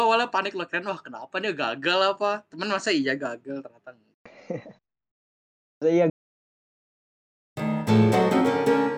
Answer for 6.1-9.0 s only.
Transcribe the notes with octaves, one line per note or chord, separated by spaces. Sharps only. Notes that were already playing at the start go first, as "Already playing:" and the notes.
D2 D#3
E2 A2 F3 G#3 A4
F#3 F#4 A4 C5 D#5 F#5
F3 C4 C#4 D#4 F#4
D3 C#4 A#4
D3 C#4 A#4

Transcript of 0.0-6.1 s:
awalnya panik loh kan wah kenapa dia gagal apa temen masa iya gagal ternyata. iya